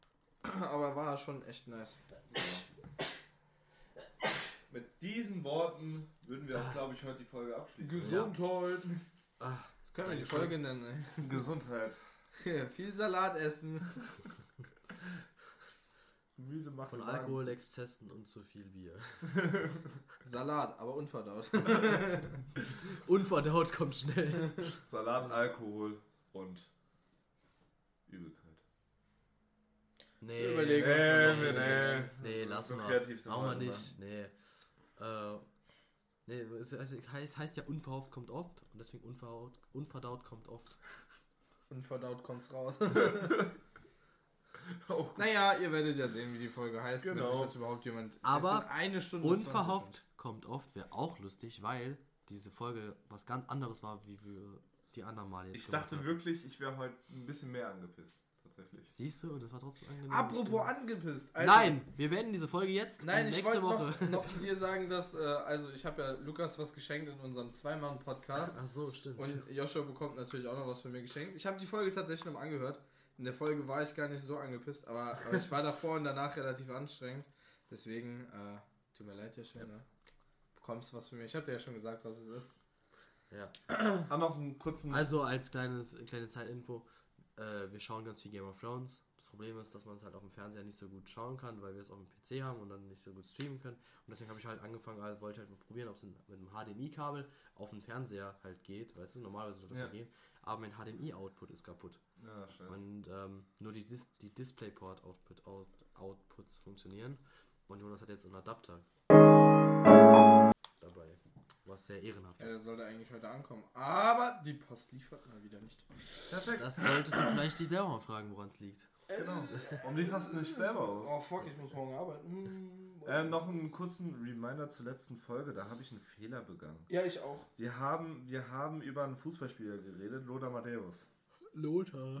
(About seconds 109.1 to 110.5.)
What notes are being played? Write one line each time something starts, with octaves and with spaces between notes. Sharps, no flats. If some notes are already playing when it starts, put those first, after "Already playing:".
Already playing: D#3 G#3 C#4 D#5
A2 G#3 C#4 E4 E5
G#5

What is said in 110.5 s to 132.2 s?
dabei, was sehr ehrenhaft ist. sollte eigentlich heute ankommen. Aber die Post liefert mal wieder nicht. Perfekt. Das solltest du vielleicht dich selber mal fragen, woran es liegt. Genau. Warum lieferst du nicht selber aus? Oh fuck, ich muss morgen arbeiten. Mm, Äh, noch einen kurzen Reminder zur letzten Folge, da habe ich einen Fehler begangen. Ja, ich auch. Wir haben, wir haben über einen Fußballspieler geredet, Lothar Matthäus. Lothar.